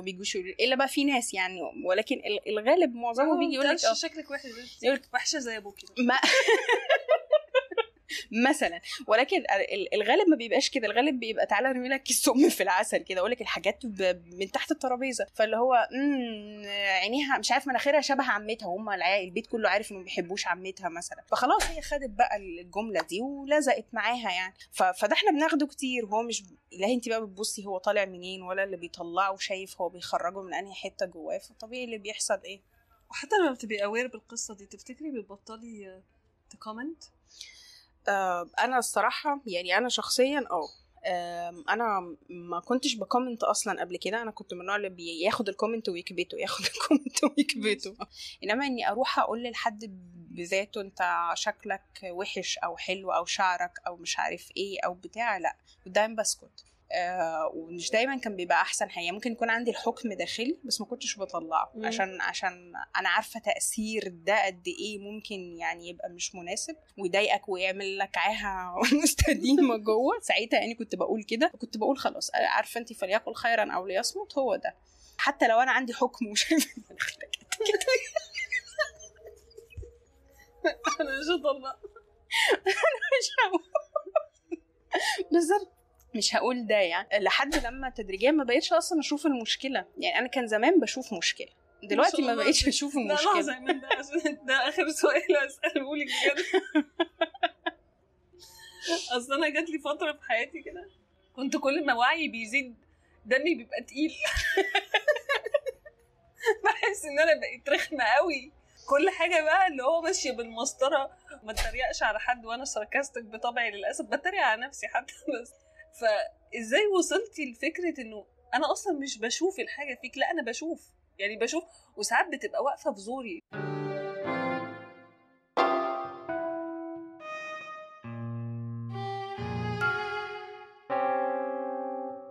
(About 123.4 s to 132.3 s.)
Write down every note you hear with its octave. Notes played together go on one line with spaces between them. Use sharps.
D3 F#3 G#3 G4
D5
A2 E3 F3 C4 F4
C#4 F4 G4 E5 G5 D#6
E4 F#5
D#5
A#2
G4
C2 F2 A#2 G#4
F#4 F6
C4 C#4 G4 C#5